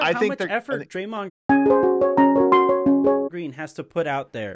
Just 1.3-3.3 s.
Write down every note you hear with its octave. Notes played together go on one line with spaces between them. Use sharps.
C#4 G#5
G#4 C5
F#4
C#5
C#4 A#5
F#4 A#4 C#5
F#4 C6
C#5
C#4
G#4 C#5